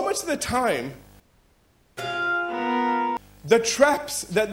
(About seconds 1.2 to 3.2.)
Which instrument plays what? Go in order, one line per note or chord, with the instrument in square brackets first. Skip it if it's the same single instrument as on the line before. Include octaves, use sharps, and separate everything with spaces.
[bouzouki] G#3 F4 F5
[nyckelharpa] B3 A#4